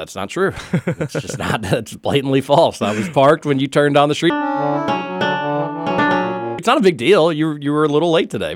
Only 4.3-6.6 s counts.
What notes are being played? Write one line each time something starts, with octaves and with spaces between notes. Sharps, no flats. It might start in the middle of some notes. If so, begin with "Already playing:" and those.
Already playing: D4
C#4
D3
E4
F#3 C#4
F#3
D3 D4
D3
E3
E3
F#3 C#4
F#3 D4
C#4
A#2
A#2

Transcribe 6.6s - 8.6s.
It's not a big deal. You you were a little late today.